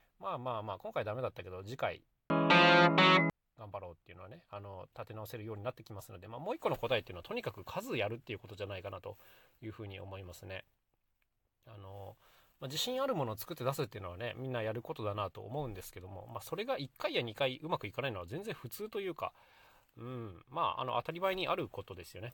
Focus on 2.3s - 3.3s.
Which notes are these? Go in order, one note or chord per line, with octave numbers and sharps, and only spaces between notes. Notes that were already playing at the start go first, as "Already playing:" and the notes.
Already playing: E3 G#3 C#4
F3
F#3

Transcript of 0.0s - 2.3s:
まあまあまあ、今回ダメだったけど、次回